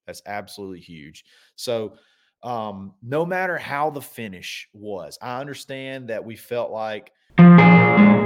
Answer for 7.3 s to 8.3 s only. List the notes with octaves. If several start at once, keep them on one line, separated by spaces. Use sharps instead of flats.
F3
A#2 G#4
A#2
G#3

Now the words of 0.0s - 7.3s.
That's absolutely huge. So um, no matter how the finish was, I understand that we felt like